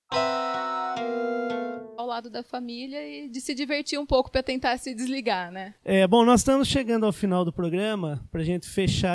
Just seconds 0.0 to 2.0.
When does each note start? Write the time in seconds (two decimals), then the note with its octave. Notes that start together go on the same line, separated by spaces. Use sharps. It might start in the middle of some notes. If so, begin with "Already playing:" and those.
0.12 C4 B4 E5 F#5 A#5 E6
0.54 F#4
0.96 A#3 B3 F5
1.50 A3